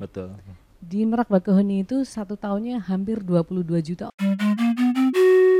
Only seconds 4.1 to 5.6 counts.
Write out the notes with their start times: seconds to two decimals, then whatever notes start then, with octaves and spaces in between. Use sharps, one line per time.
4.20 G3
4.39 G#3
4.58 A#3
4.77 B3
4.95 C4
5.14 F#4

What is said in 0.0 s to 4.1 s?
Betul. Di Merak Bakauheni itu satu tahunnya hampir 22 juta